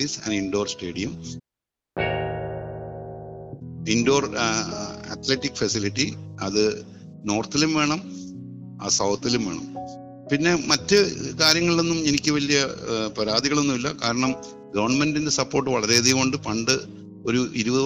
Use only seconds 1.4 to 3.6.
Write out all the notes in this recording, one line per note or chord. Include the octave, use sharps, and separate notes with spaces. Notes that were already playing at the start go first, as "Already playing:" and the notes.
A1 D#2 F#4 A#4 C#5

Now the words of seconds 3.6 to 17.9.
indoor athletic facility അത് നോർത്തിലും വേണം സൗത്തിലും വേണം. പിന്നെ മറ്റ് കാര്യങ്ങളിലൊന്നും എനിക്ക് വലിയ പരാതികളൊന്നുമില്ല. കാരണം ഗവൺമെന്റിന്റെ സപ്പോർട്ട് വളരെയധികം ഉണ്ട്. പണ്ട് ഒരു ഇരുപത്